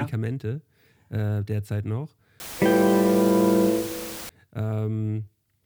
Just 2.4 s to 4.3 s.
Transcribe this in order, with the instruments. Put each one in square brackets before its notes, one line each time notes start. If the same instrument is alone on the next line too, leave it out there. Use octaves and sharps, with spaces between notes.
[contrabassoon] A2 [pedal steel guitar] G3 G5 [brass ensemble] F4 B4